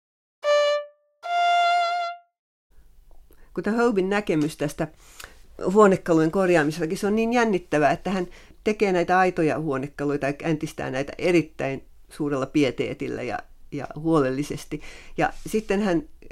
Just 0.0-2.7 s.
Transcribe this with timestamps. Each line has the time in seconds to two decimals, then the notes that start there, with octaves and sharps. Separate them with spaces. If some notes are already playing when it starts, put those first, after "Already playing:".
0.45 D5
1.27 F5